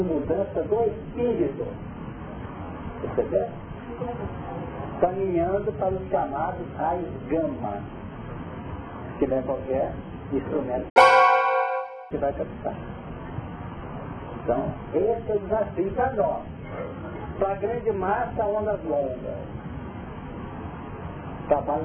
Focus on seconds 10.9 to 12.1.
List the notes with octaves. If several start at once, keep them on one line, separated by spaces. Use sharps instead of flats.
A#4 C5 F#5 G5 B5 C#6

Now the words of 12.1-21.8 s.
que vai captar. Então, esse é o desafio para nós. Para a grande massa, ondas longas. trabalha